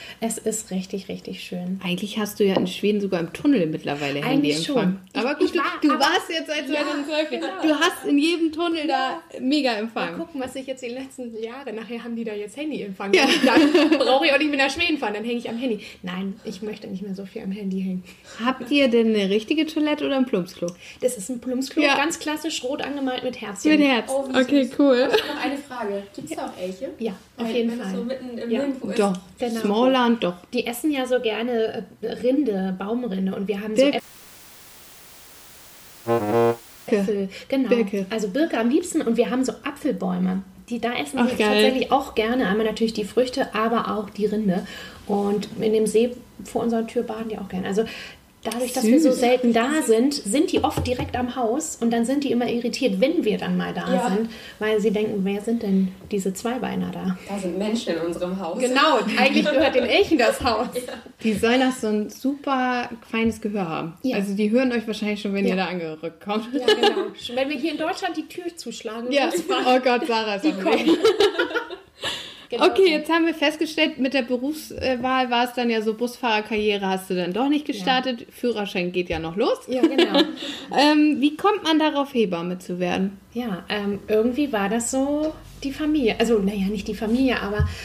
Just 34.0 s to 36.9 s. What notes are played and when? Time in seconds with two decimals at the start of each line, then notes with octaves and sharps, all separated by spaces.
36.07 A#2
36.19 G#2
36.30 A#2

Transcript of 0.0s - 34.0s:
Es ist richtig, richtig schön. Eigentlich hast du ja in Schweden sogar im Tunnel mittlerweile Eigentlich Handyempfang. schon. Aber gut, ich war- du, du aber- warst jetzt seit 2012. genau. Du hast in jedem Tunnel da mega Mal Empfang. gucken, was ich jetzt die letzten Jahre, nachher haben die da jetzt Handyempfang. Ja. Dann brauche ich auch nicht mehr nach Schweden fahren, dann hänge ich am Handy. Nein, ich möchte nicht mehr so viel am Handy hängen. Habt ihr denn eine richtige Toilette oder ein Plumpsklo? Das ist ein Plumpsklo, Ja. ganz klassisch rot angemalt mit Herzchen. Mit Herz. Oh, okay, süß. cool. Ich habe noch eine Frage. Gibt es da auch Elche? Ja, auf jeden wenn Fall. so mitten im Ja. Nirgendwo ist. Doch. Genau. Smallland, doch. Die essen ja so gerne äh, Rinde, Baumrinde und wir haben Birke.